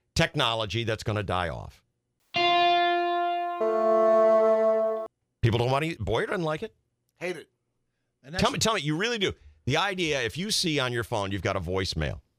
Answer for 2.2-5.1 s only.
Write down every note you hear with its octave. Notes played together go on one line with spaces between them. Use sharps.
F4
A3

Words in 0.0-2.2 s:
technology that's going to die off.